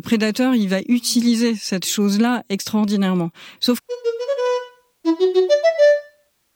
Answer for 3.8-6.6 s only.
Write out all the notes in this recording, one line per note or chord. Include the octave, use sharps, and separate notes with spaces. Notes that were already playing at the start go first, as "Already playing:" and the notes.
B4
A#4
B4
C#5
B4
E4
F#4
F#4
D5
E5
D5